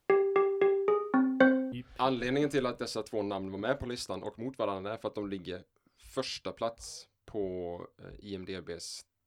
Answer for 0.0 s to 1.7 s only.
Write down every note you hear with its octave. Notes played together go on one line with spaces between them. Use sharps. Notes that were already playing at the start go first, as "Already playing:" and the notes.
G4
G4
G4
G#4
C4
C4 C5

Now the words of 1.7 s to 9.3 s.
typ. Anledningen till att dessa två namn var med på listan och mot varandra är för att de ligger första plats på eh, IMDBs